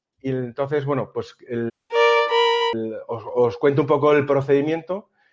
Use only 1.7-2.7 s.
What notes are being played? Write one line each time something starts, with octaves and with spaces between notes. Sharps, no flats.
A#4 D5
A#4 B5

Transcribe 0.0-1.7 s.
entonces, bueno, pues